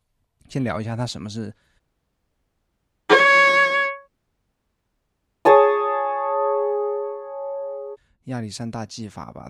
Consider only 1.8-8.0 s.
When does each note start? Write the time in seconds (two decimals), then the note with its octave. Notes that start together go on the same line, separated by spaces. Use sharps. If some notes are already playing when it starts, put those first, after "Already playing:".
3.09 C#5
5.45 G#4 C#5 A5 D#6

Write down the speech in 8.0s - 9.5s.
亚历山大技法吧。